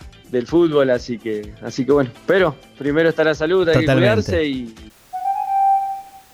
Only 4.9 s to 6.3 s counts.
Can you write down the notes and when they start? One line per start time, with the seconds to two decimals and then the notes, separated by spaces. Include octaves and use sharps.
5.13 F#5
5.24 G5
5.34 G#5
5.45 G5